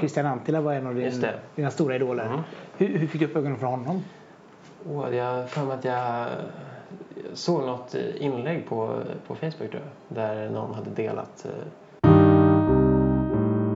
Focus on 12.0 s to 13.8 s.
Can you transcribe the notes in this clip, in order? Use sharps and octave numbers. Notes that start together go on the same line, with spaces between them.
G2 D#3 G3 D#4
C2 C3 G3
A2 G3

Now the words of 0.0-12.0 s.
Christian Antila var en av din, dina stora idoler. Mm. Hur, hur fick du upp ögonen för honom? Och jag för mig att jag såg något inlägg på, på Facebook jag, där någon hade delat eh,